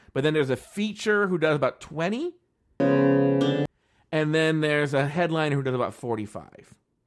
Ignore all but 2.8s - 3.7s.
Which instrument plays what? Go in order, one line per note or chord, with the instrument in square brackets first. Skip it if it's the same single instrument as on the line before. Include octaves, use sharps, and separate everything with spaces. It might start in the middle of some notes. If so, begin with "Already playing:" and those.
Already playing: [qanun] C#3 F3 G#3 B3 C#4
D3 D4